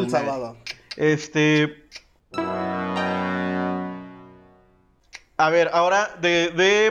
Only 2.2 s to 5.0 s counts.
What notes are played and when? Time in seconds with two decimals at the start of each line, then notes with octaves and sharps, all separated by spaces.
2.34 F#2 B2 E4 E6
2.96 D#5 G5 A#5